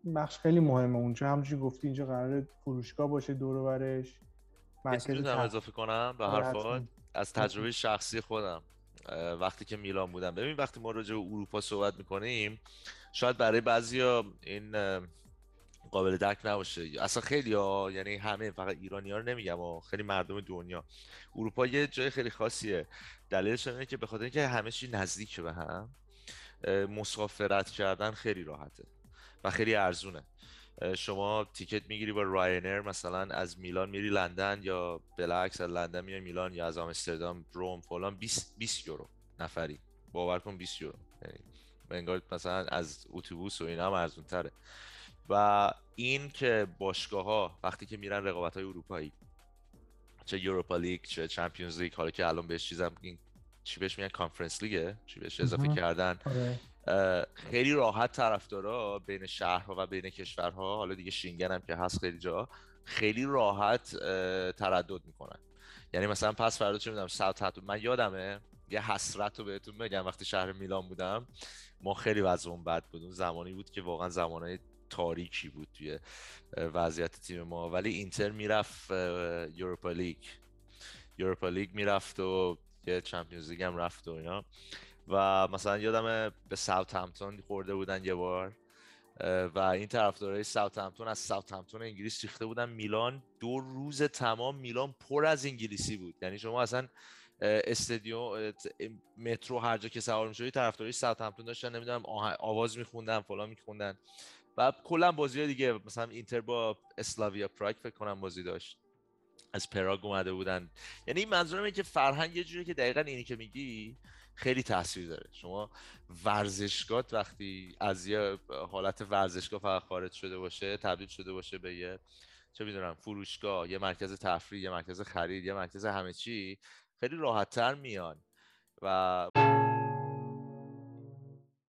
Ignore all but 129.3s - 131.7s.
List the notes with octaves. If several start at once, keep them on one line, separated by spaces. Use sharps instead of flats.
A#2 C#3 G#4 A5